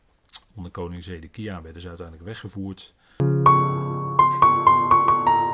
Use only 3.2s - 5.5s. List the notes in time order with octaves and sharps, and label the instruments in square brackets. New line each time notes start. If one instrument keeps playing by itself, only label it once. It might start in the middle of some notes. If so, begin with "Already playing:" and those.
Already playing: [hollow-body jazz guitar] C#3 F3
[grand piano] C#6
C6
C#6
C6
C#6
C#6
A#5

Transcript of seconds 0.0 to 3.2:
Onder koning Zedekia werden ze uiteindelijk weggevoerd